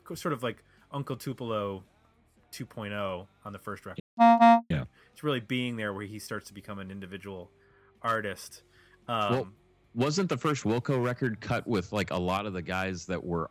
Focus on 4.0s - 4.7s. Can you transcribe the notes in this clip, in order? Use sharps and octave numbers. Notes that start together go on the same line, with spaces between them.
A#3
A#3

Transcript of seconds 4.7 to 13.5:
Yeah. It's really being there where he starts to become an individual artist. Um, Well, wasn't the first Wilco record cut with like a lot of the guys that were